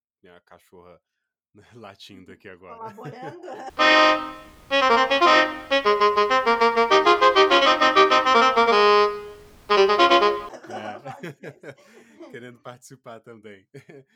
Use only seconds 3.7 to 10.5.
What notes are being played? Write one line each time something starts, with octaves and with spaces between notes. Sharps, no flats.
C4 D#4
C#4
C4
A#3
C4
C#4
F4
C4 D#4
C#4
G#3
G#3
G#3
C4
A#3
A#3
A#3
D#4 G4
F4 G#4
G#4 C5
D#4 G4
C#4 F4
C#4
C4 D#4
C4 D#4
D#4 G4
C4 D#4
C4
A#3
C4
A#3
A#3
G#3
G#3
G3
G#3
C#4 F4
C#4 F4
G#3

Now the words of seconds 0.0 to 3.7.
Minha cachorra latindo aqui agora. Colaborando.